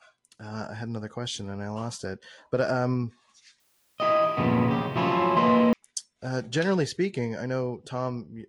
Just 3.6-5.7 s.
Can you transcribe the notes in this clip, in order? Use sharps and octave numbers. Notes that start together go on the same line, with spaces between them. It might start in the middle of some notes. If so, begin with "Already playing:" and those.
E4 G4 D#5
F2 A#2 C#3 B3
C#3 G4
F3 F#3 A3 C#4 E4 F4
A#3 B4 D#5 C6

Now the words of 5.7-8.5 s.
uh, generally speaking, I know Tom.